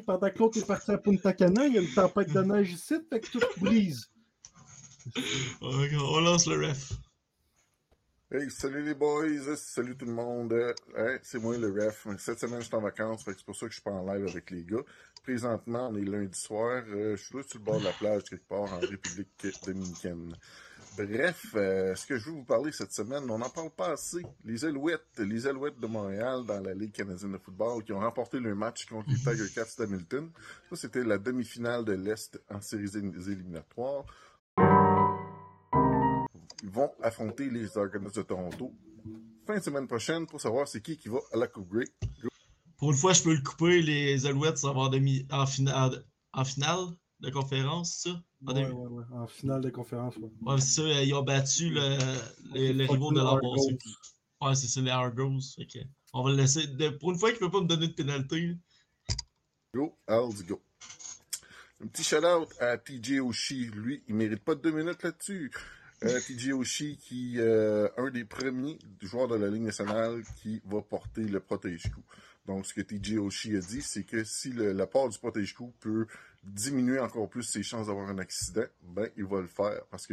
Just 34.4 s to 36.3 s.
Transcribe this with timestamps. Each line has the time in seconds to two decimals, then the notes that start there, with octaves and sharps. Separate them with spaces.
34.58 G2 D#3 F#3 C6
34.71 B5
34.84 A#5
34.97 B5
35.73 C#2 C3 D#3 B5
35.83 A#5
35.93 A5
36.02 A#5